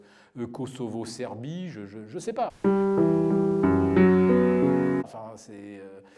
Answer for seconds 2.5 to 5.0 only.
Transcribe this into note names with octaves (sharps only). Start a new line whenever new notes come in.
G3
E3
G3
F#2
F#3
B3
C#3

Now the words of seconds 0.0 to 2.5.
Kosovo-Serbie, je ne sais pas.